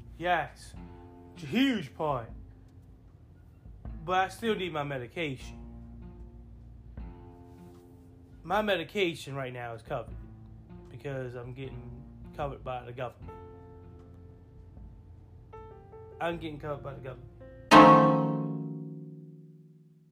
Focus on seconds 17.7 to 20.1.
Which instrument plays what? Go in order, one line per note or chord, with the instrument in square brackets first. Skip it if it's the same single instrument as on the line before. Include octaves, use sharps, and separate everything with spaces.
[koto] D#3 F3 F#3 A3 C#4 D#4